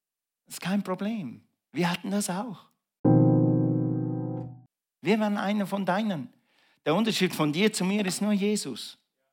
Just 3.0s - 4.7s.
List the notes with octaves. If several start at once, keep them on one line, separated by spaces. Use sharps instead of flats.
B2 D#3 F3 B3 C4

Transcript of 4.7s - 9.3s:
Wir waren einer von deinen. Der Unterschied von dir zu mir ist nur Jesus.